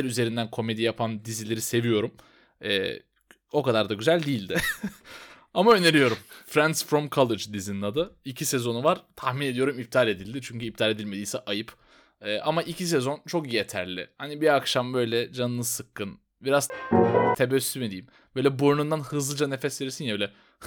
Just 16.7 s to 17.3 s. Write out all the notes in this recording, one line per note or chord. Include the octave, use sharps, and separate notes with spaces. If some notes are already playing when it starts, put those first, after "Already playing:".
Already playing: C5
A#2 F#3 A#3
B4